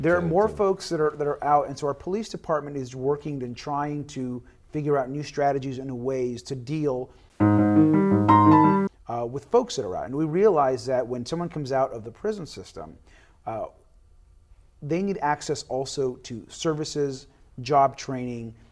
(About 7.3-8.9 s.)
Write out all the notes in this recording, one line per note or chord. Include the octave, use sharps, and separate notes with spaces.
G#2
G#2
D#3
G3
G#2
G#2 A#5 C6
D#3
A5 B5
G3